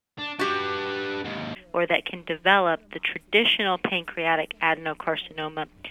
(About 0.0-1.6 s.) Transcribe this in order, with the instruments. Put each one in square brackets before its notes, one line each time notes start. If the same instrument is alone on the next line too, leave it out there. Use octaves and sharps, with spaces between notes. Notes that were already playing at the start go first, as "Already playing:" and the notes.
[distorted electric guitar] D4
[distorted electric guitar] D4 B4 [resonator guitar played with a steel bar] F#4 G4
[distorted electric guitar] D#2 G#2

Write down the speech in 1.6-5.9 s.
or that can develop the traditional pancreatic adenocarcinoma